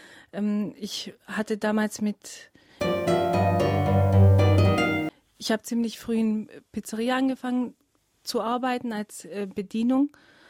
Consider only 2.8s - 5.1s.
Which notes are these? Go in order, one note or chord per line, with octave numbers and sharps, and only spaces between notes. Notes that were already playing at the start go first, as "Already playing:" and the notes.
F3 D5
F3 E5
G2 D#5
D3 C#5
G2
G2
D#3 D5
D#5
D#3
F5